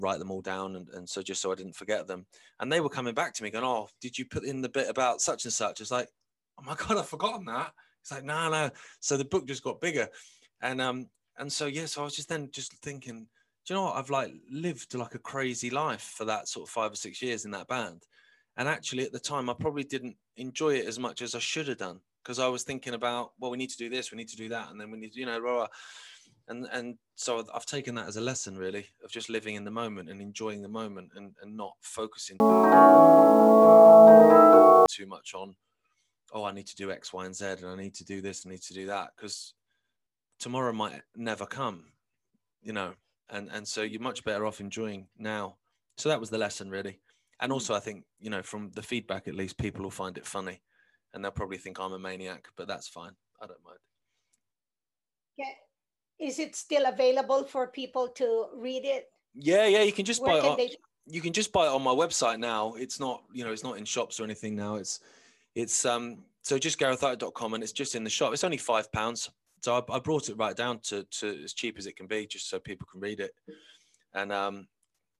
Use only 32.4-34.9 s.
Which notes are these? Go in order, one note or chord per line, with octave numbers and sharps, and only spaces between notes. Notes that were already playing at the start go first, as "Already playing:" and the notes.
Already playing: A2 C#4 E4
F#3
D#4
E3 C#4
E3
A3
C#4
E3
A3
D#3 D#4
D#4
D#3 E4
D#3 F#4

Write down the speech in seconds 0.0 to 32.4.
write them all down, and, and so just so I didn't forget them. And they were coming back to me going, "Oh, did you put in the bit about such and such?" It's like, "Oh my god, I've forgotten that." It's like, "No, no." So the book just got bigger, and um, and so yeah, so I was just then just thinking, do you know what? I've like lived like a crazy life for that sort of five or six years in that band, and actually at the time I probably didn't enjoy it as much as I should have done because I was thinking about, well, we need to do this, we need to do that, and then we need, to, you know, and and so I've taken that as a lesson really of just living in the moment and enjoying the moment and and not focusing